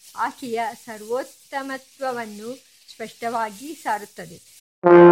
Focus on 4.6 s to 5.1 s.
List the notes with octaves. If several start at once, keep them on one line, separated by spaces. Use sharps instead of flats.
F3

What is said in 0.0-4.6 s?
ಆಕೆಯ ಸರ್ವೋತ್ತಮತ್ವವನ್ನು ಸ್ಪಷ್ಟವಾಗಿ ಸಾರುತ್ತದೆ.